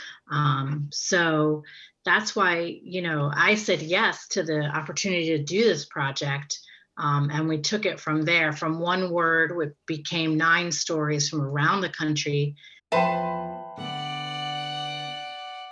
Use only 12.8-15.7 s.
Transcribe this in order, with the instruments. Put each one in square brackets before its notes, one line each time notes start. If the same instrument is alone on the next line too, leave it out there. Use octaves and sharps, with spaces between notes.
[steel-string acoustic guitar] E2 F3 [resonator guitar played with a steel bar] B4 C5 A5 [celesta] E5 G5
[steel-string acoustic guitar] D3 B3 [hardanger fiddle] D5 F#5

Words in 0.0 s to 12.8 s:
Um, so that's why, you know, I said yes to the opportunity to do this project. Um, and we took it from there. From one word, it became nine stories from around the country